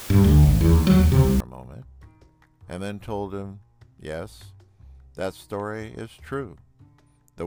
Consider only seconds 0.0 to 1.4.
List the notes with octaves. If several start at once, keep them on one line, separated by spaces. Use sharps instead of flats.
G2
D2
G#1
E2
D#2
F#3
D#2
C3
C2